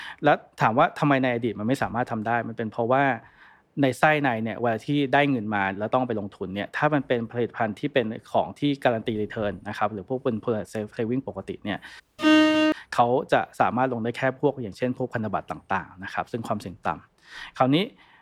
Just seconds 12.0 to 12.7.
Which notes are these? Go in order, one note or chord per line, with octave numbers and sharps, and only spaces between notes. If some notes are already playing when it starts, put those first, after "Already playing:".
D#4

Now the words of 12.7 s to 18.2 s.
เขาจะสามารถลงได้แค่พวกอย่างเช่น พวกพันธบัตรต่างๆนะครับซึ่งความเสี่ยงต่ำคราวนี้